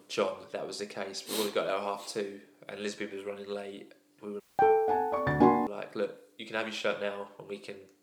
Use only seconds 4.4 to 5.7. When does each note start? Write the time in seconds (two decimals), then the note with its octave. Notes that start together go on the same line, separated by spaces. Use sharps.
4.59 A4 G5
4.88 F#5 G#5 A5
5.12 D5 C#6
5.26 D2 D5 A6
5.40 A#3 D4 F#4 G#5 B5 C6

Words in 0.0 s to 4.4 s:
John that, that was the case. We when we got there at half two and Lisbie was running late, we were